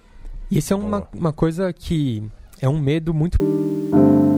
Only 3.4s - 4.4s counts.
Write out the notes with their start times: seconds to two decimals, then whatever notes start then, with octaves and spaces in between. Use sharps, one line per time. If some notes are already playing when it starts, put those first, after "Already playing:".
Already playing: D#3 G3 D4
3.92 G2 D3 A3 C4